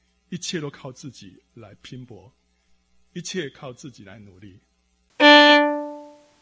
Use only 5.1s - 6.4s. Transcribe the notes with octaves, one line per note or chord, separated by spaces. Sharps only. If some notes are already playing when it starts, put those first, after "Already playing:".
D4